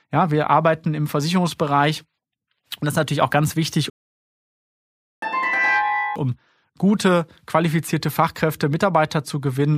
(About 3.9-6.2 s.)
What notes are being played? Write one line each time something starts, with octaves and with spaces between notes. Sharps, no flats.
A5
C6
B5
G5
G#5